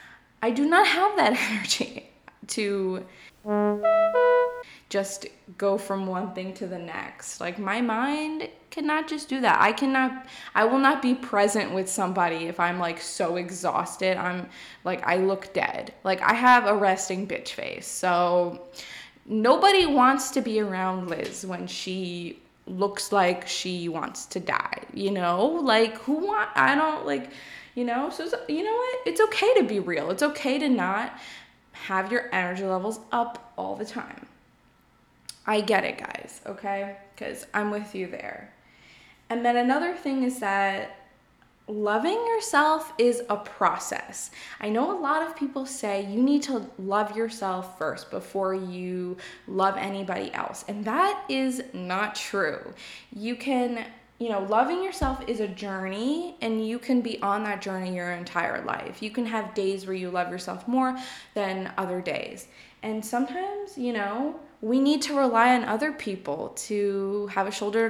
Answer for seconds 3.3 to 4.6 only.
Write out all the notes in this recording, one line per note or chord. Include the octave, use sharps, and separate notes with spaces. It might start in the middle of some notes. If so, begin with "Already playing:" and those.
G#3
E5
B4